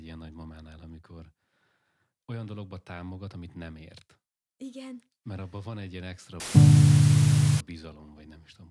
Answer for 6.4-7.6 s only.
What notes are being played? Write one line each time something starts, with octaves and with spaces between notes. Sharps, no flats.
G2 A#2 D3